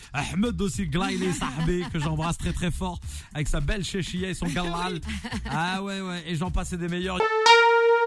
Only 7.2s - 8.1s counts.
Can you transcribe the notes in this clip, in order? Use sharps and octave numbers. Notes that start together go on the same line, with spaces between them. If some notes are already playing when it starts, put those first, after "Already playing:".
Already playing: A4
A#4